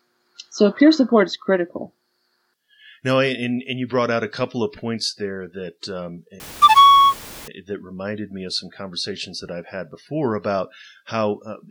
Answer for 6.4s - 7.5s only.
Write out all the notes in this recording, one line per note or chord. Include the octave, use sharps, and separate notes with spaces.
D6
A5
C#6